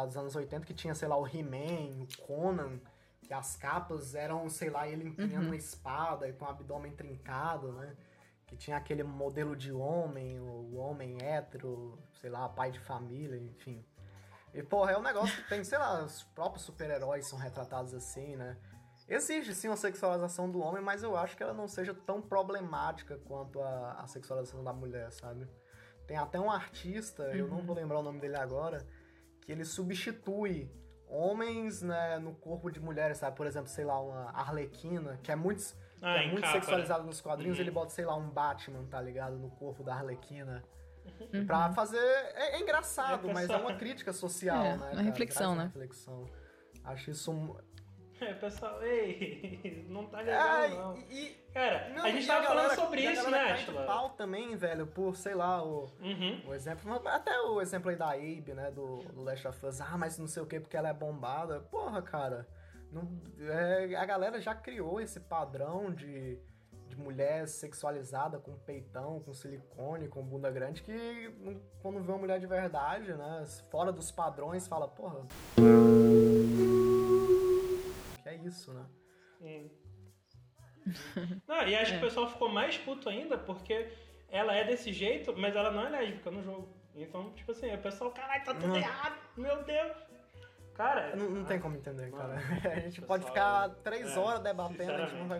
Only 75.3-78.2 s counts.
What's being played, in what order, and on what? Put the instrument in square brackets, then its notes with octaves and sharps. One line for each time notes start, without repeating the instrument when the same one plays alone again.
[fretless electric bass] A#2 [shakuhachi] A4
[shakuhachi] F#4